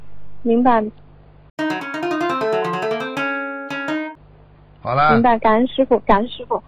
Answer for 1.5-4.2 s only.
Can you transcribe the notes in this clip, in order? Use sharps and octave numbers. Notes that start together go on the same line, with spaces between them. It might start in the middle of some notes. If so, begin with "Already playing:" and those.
D#4
F#3
C#4
D#4
F4
D#4
F4
C4
A3
F#3
F3
F#3
A3
A#3
C4
C#4
C#4
D#4